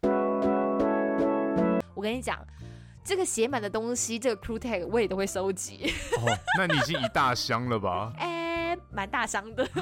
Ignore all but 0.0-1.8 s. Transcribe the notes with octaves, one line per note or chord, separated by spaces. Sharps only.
G#3 C#4 F#4 B4 E5
G#3 C#4 F#4 B4 E5
C#4 E4 A4 C#5 E5
C#4 E4 A4 C#5 E5
F#3 A3 E4 B4 E5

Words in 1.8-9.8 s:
我跟你讲。这个写满的东西，这个 crew tag 我也都会收集。哦，那你已经一大箱了吧？哎， 蛮大箱的，